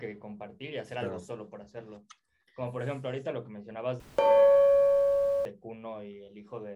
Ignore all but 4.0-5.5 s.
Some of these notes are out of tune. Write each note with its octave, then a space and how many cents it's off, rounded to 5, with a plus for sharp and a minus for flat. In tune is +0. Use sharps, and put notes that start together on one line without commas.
C#5 +15 A5 +25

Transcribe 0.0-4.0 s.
que compartir y hacer algo solo por hacerlo. Como por ejemplo, ahorita lo que mencionabas